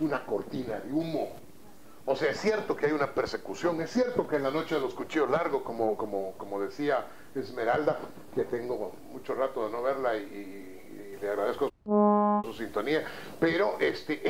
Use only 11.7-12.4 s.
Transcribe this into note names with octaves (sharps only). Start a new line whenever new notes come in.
G#3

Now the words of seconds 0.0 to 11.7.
una cortina de humo. O sea, es cierto que hay una persecución, es cierto que en la noche de los cuchillos largos, como, como, como decía Esmeralda, que tengo mucho rato de no verla y, le agradezco